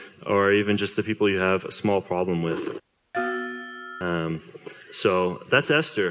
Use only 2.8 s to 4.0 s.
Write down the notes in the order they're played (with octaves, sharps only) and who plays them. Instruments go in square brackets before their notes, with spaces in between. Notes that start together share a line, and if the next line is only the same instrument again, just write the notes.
[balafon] B3 F#4 F5 [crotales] E6 F6 A6